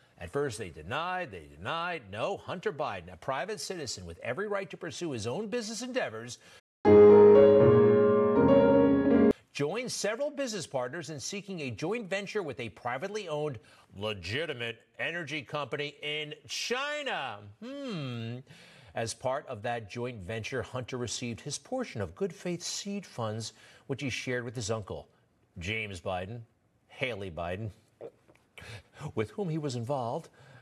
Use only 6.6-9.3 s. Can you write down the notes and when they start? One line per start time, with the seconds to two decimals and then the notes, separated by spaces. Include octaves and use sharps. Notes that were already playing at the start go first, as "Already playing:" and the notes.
6.85 G#2 G#3 G#4
7.10 A#4
7.35 C#5
7.60 A#2 G#3
8.36 F2 C#3 G#3 A#4
8.48 C#5
8.60 A#4
8.73 C#4
9.05 C#4
9.10 G#3 A#3